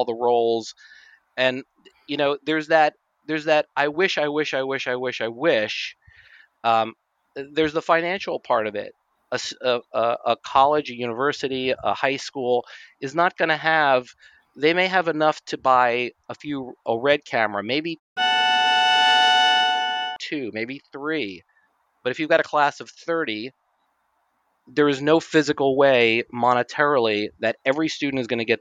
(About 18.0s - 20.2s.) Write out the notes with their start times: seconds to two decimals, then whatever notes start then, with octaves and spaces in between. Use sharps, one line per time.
18.18 F#5 A5